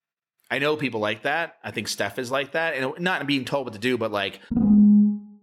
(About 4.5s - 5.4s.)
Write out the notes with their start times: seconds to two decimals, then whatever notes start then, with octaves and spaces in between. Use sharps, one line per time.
4.51 A#3
4.56 B3
4.62 G#3